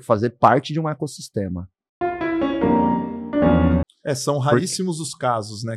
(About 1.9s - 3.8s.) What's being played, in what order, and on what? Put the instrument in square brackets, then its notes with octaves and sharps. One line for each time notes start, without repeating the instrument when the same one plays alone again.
[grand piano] F4
E4
C#4
F2 D3 G3 A#3
D4
E2 D3 F3 C#4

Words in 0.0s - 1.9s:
fazer parte de um ecossistema.